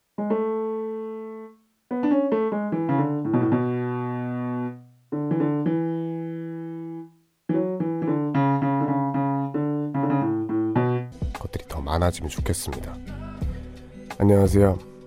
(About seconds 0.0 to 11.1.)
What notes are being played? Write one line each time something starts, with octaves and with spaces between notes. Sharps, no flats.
G#3
A3
B3
D4
C#4
A3
G#3
E3
C#3
D3
A2
B2
A2
B2
D3
E3
D3
E3
E3
F#3
E3
E3
D3
C#3
C#3
D3
C#3
C#3
D3
C#3
D3
C#3
A2
A2
B2